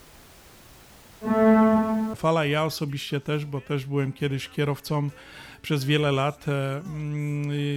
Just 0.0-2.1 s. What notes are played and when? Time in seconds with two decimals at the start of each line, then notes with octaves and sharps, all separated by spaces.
1.24 A3